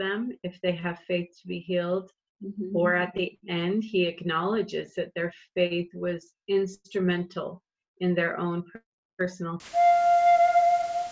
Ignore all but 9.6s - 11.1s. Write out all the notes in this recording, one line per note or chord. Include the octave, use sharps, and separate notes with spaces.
F5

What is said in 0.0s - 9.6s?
them if they have faith to be healed mm-hmm. or at the end, he acknowledges that their faith was instrumental in their own personal